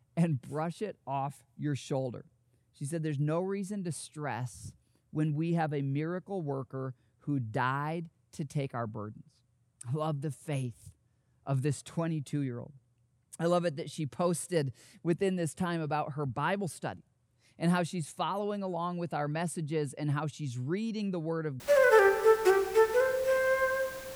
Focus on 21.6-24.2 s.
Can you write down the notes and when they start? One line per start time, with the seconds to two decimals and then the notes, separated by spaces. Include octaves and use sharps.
21.68 D5
21.77 C5
21.84 B4
21.91 A4
21.99 G4
22.24 A4
22.45 F#4
22.50 G4
22.75 A4
22.94 B4
23.00 C5
23.26 C5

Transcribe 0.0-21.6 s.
and brush it off your shoulder. She said there's no reason to stress when we have a miracle worker who died to take our burdens. I love the faith of this 22 year old. I love it that she posted within this time about her Bible study and how she's following along with our messages and how she's reading the Word of